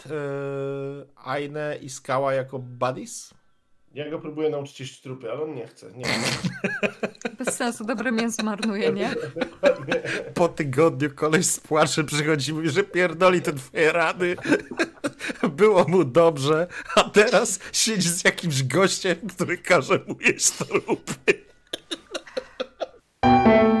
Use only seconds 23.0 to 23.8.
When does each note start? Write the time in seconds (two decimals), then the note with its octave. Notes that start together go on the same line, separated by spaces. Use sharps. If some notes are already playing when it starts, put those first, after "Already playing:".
23.23 B2 G5
23.45 A3